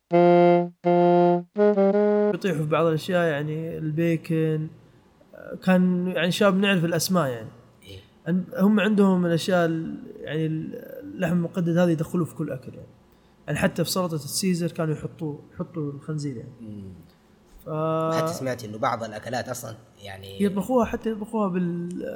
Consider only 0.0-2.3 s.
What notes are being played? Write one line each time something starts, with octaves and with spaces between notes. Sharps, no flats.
F3
F3
G#3
G3
G#3